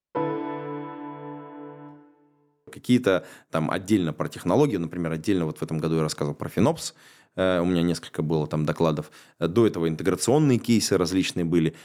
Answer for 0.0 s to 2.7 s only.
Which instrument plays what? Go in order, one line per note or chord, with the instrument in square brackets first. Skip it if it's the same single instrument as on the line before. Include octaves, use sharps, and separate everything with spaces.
[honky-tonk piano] D3 E4 A4 B4